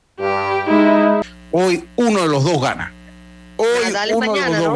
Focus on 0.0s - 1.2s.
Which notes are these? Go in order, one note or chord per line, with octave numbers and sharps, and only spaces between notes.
G2 G4
G#3 D#4 E4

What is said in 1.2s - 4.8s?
Hoy uno de los dos gana. Hoy es uno de los dos ¿no?